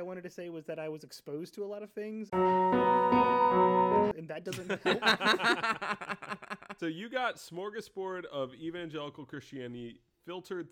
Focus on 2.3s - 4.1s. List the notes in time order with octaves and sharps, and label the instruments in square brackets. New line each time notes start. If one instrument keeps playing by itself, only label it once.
[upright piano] F#3 [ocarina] A#5
[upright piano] B3
B3
F#3
G#3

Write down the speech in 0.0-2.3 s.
I wanted to say was that I was exposed to a lot of things,